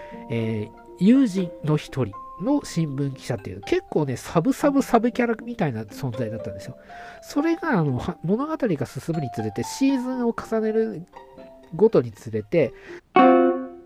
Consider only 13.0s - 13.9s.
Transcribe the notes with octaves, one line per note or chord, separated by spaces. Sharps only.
C4 F4 F#4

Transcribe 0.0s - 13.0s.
えー、友人の一人、の新聞記者っていう、結構ね、サブサブサブキャラみたいな存在だったんですよ。それが、あの、物語が進むにつれて、シーズンを重ねるごとにつれて、